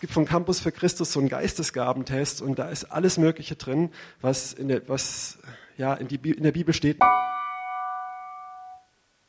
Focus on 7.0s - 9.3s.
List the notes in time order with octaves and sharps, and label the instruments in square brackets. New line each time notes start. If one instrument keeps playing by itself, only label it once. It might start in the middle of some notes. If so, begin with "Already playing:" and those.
[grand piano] F#5 B5 D6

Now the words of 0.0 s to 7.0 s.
gibt vom Campus für Christus so einen Geistesgabentest und da ist alles Mögliche drin, was in der, was, ja, in, die, in der Bibel steht